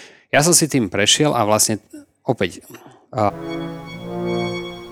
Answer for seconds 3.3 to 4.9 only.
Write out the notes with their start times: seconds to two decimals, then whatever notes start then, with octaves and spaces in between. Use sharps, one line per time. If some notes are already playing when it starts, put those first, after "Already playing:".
Already playing: C#3 E3
3.42 C#6
3.82 A#2 F3 C#6
4.22 C#6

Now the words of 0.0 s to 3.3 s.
ja som si tým prešiel a vlastne opäť